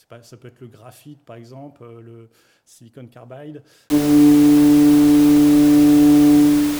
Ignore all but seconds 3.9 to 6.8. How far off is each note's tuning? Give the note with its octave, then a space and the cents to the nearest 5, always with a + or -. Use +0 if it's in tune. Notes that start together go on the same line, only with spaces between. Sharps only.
D3 +5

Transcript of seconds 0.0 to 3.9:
ça peut être le graphite par exemple, le silicon carbide,